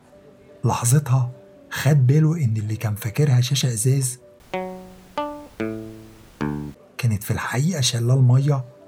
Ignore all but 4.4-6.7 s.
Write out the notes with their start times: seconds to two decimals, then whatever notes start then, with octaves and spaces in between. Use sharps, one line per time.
4.54 F#3
5.18 D4
5.60 A2
6.41 D2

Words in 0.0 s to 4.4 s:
لحظتها خد باله إن اللي كان فاكرها شاشة إزاز